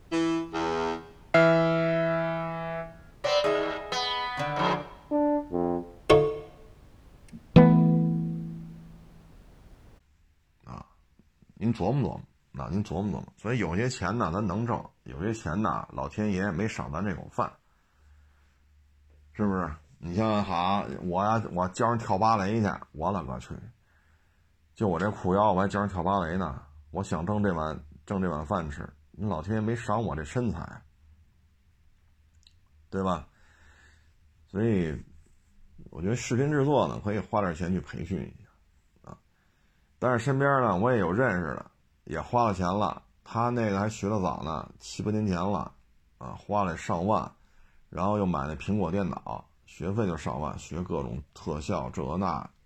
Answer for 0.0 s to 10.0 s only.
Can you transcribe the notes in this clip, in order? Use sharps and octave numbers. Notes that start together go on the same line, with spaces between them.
E3
E2
E3 E5 F6 C7
B3 C4 D4 A#4 D5
D#2 G#4 D#5 E5
B3
D3 D#3
F2 G#2
D4
F2
D3 D#4 F4 A4 C#5 C#6
E3 A3 B3